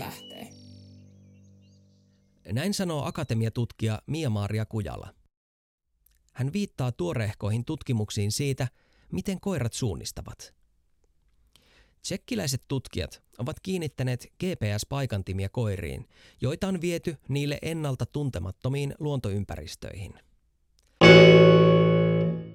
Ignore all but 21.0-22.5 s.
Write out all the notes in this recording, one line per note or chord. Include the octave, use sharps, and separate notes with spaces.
A1 C#4 F#4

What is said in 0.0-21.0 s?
lähteä. Näin sanoo akatemiatutkija Mia-Maaria Kujala. Hän viittaa tuorehkoihin tutkimuksiin siitä, miten koirat suunnistavat. Tsekkiläiset tutkijat ovat kiinnittäneet GPS-paikantimia koiriin, joita on viety niille ennalta tuntemattomiin luontoympäristöihin.